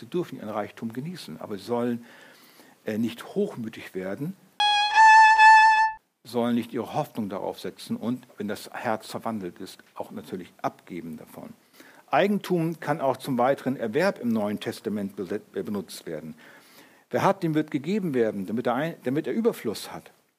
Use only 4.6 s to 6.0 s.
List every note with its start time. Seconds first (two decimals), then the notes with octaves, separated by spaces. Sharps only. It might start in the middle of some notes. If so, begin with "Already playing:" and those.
Already playing: G#5
4.93 A5
5.38 A5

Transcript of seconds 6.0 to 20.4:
sollen nicht ihre Hoffnung darauf setzen und, wenn das Herz verwandelt ist, auch natürlich abgeben davon. Eigentum kann auch zum weiteren Erwerb im Neuen Testament äh, benutzt werden. Wer hat, dem wird gegeben werden, damit er, ein, damit er Überfluss hat.